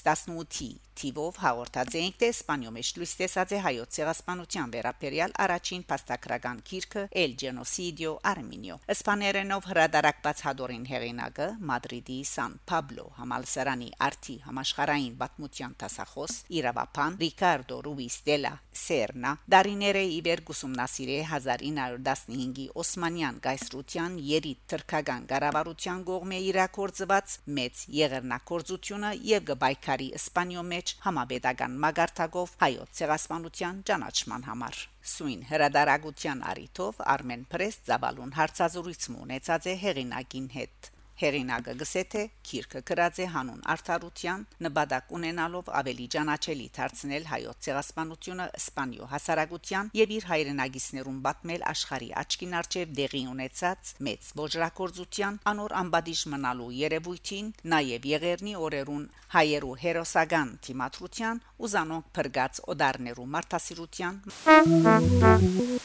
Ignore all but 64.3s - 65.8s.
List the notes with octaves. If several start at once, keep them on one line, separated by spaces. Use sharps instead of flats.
D#4 E4
E3
A3 B3
F#2
A3 F#4
F#3
B3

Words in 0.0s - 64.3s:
18-ի թիվով հաղորդած էինք թե Իսպանիո մեջ լույս տեսած է հայոց ցեղասպանության վերաբերյալ առաջին փաստագրական գիրքը El genocidio armenio Իսպաներենով հրադարակված հադորին հեղինակը Մադրիդի Սան Պաբլո համալսարանի արտի համաշխարային պատմության տասախոս Իրավապան Ռիկարդո Ռուիս դելա Սերնա դարիները իվեր գուսումնասիրե 1915-ի Օսմանյան գայսրության երիտ թրքական կառավարության կողմէ իրակորձված մեծ եղերնակորձությունը եւ գբայքարի Իսպանիո մեջ մեջ համաբեդական մագարտակով հայոց ցեղասպանության ճանաչման համար Սույն հրադարագության արիթով Armen Press ծավալուն հարցազրույց ունեցած է հեղինակին հետ Հերինագը գսե թե քիրքը գրած է հանուն արդարության նպատակ ունենալով ավելի ճանաչելի դարձնել հայոց ցեղասպանությունը Իսպանիո հասարակության եւ իր հայրենագիսներուն պատմել աշխարի աչքին արչեւ դեղի ունեցած մեծ ոչրակորձության անոր ամբադիժ մնալու երևույթին նաեւ եղերնի օրերուն հայերու հերոսական թիմատրության ու զանոնք փրկած օդարներու մարդասիրության